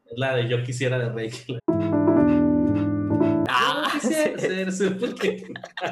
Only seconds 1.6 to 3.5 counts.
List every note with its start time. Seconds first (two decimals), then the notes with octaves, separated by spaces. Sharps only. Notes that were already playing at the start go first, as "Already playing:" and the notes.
1.68 G#2 E3 E4
1.92 D4
2.07 E4
2.15 E2 B2 D4
2.63 G#2 E3
3.10 A2 E3 D4
3.20 E4